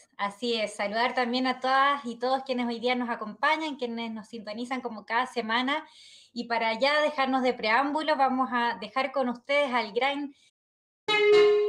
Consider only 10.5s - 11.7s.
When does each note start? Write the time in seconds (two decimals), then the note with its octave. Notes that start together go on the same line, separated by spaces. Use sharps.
11.08 G#4
11.32 F4